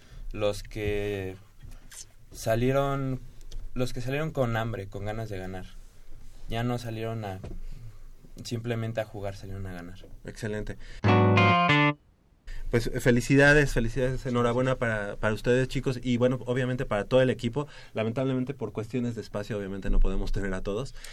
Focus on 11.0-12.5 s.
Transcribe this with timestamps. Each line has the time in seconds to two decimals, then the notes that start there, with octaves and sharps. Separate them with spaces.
11.04 G#2 F#3 B3 D4 F#4
11.37 F3 F4
11.69 D3 D4